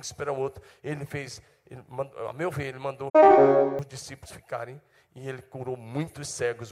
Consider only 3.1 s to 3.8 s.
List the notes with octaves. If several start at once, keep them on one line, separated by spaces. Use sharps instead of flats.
D#4
G4
F#4
C#3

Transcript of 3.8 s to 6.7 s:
os discípulos ficarem e ele curou muitos cegos,